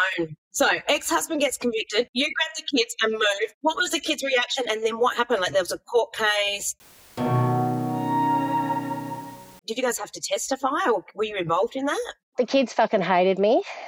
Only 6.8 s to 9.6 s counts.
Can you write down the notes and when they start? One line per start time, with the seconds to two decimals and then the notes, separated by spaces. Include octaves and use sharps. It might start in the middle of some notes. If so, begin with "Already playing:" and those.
7.17 B2 D#3 F#3 A3
7.87 C#4 A#5